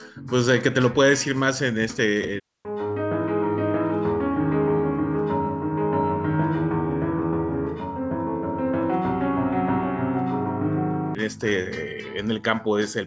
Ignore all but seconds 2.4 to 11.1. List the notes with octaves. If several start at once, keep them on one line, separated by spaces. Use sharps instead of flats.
G#3
G#2
D#4
E3
G#3
G#2
D#4
E3
G#3
E2
C#4
D#3
G#3
E2
C#4
D#3
G#3
F#2
F#2
D#3
G#3
F#2
F#2
D#3
E3
E2
E2
C#3
E3
E2
E2
C#3
A3
F#2
C4
E3
A3
F#2
C4
E3
F#3
C2
C#4
C3
F#3
C2
C#4
C3
F#3
G#2
G#2
D#3
F#3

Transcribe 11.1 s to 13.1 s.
en este, en el campo es el